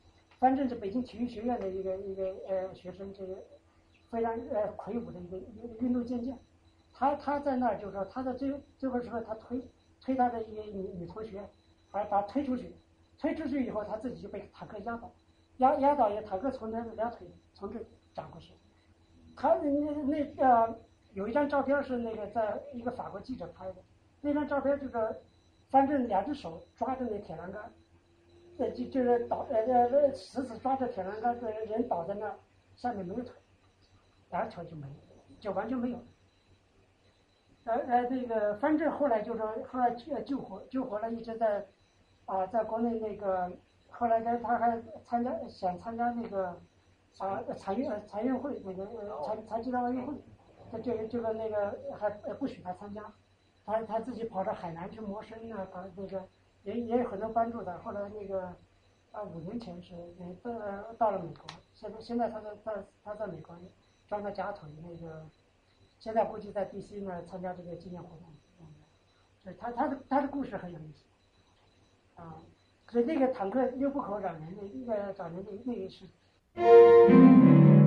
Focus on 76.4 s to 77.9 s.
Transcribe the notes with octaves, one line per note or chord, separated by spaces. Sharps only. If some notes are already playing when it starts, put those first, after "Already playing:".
F4 A#4
F3 G3 G#3 B3 C4
D3 E3 F#3 G#3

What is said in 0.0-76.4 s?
方正是北京体育学院的一个一个呃学生，这个非常呃魁梧的一个一个运动健将，他他在那儿就是说他在最最后时候他推推他的一个女女同学，把把他推出去，推出去以后他自己就被坦克压倒，压压倒也坦克从他的两腿从这长过去，他那那个有一张照片是那个在一个法国记者拍的，那张照片就是。反正两只手抓着那铁栏杆，呃，就就是倒呃呃死死抓着铁栏杆，人人倒在那儿，下面没有腿，两条就没，就完全没有。呃呃，那个反正后来就说后来救救活救活了，一直在啊，在国内那个后来他他还参加想参加那个啊残运残运会那个残残疾人奥运会，他这个这个那个还不许他参加。他他自己跑到海南去谋生啊，他那个也也有很多帮助的。后来那个啊，五年前是到到了美国，现在现在他在在他在美国装个假腿，那个 现在估计在 DC 呢参加这个纪念活动。嗯，他他的他的故事很有意思啊。所以那个坦克六部口早年的那个早年的那个是